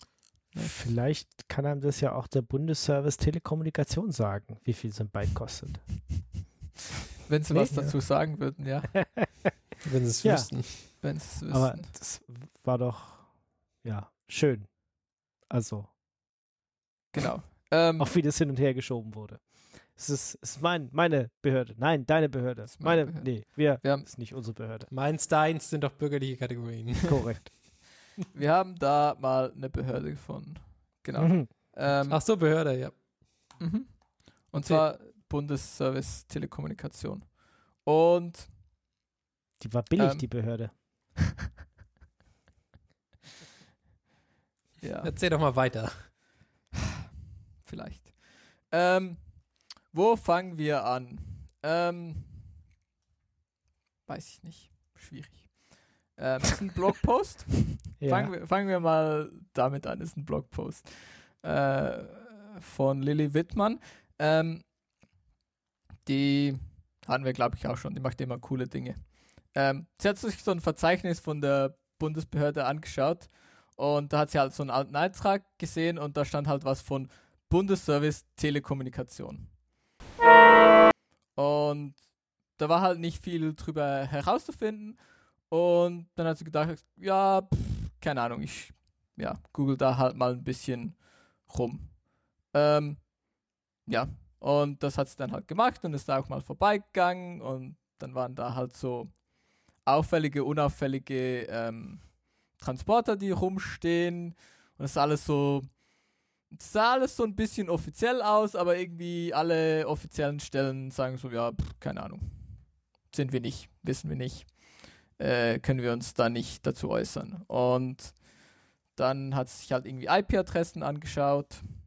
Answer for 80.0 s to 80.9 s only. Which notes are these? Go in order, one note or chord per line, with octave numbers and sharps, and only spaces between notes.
G2 E3 A3 E4 A#4